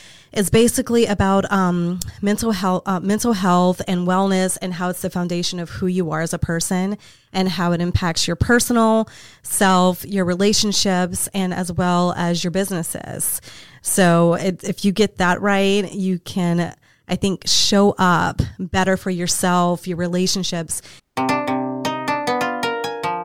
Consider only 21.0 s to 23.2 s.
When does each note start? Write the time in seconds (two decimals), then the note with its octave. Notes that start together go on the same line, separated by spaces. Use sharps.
21.17 C3
21.29 D4
21.47 C3
21.85 D#4
22.08 D4
22.27 B3
22.41 F4
22.63 A#4
22.84 G#5
23.03 F3